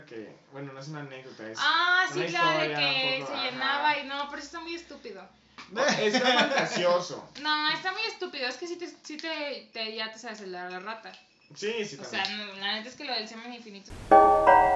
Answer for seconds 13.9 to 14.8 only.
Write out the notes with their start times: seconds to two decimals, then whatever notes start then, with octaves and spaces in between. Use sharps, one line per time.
14.11 D#4 E4 G#4 C#5 D#5 G5
14.47 C#5 D5 F5 F#5 A#5 B5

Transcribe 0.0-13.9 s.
que... Bueno, no es una anécdota, es... Ah, sí, claro, de que un poco, se ajá. llenaba y no, pero eso está muy estúpido. Está fantasioso. No, está muy estúpido, es que sí te, sí te, te- ya te sabes el de la rata. Sí, sí, O también. sea, no, la neta es que lo del semen infinito